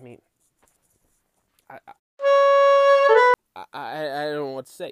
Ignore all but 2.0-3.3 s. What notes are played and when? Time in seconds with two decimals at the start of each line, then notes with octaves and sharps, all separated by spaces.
2.22 C#5
3.09 A4
3.15 B4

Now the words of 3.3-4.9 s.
I I, I don't know what to say.